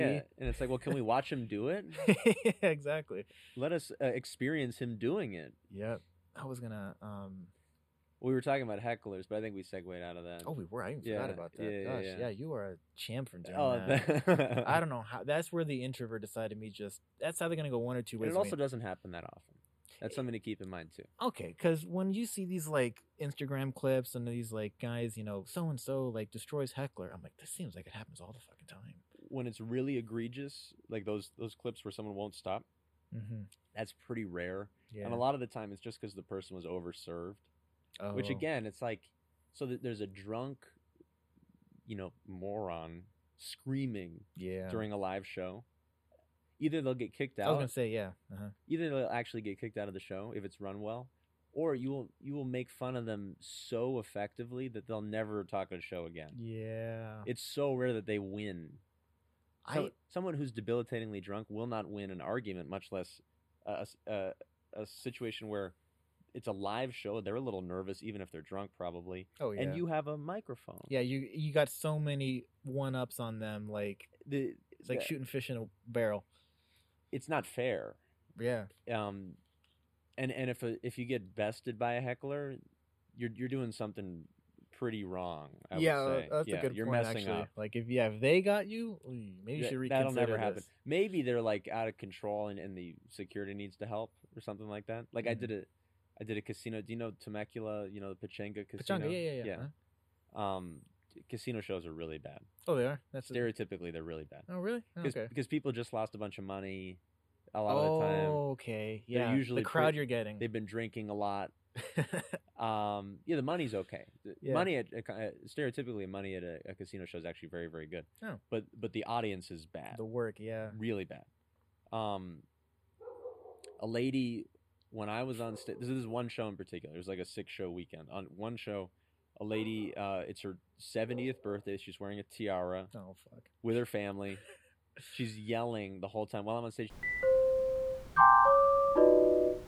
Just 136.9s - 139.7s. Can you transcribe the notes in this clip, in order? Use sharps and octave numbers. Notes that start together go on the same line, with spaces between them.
B6
C5
G5 G#5 A#5 C6 D6 G6
C#5 D6
D#4 F4 F#4 B4 D5 D#5